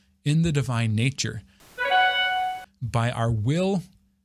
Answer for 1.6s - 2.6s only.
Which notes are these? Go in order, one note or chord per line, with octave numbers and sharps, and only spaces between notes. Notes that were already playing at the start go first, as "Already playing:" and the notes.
B4
C#5
F#5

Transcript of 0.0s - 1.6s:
in the divine nature